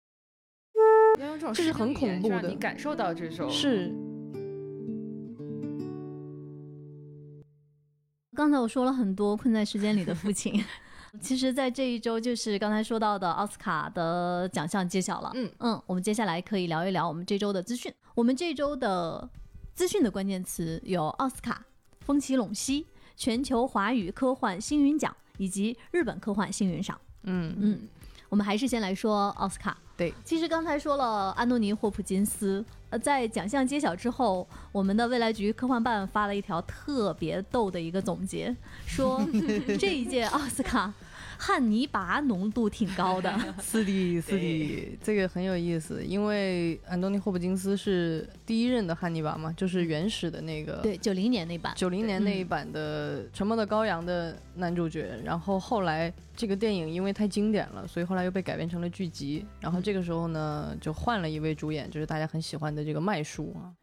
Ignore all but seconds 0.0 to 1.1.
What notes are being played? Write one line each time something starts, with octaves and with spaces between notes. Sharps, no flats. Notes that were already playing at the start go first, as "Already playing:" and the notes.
A4